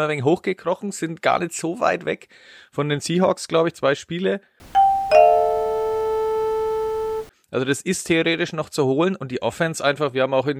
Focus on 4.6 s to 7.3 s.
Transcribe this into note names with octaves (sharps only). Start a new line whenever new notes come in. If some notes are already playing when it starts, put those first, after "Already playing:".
G5
A4 D#5 F5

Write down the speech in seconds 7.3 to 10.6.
Also das ist theoretisch noch zu holen und die Offense einfach, wir haben auch in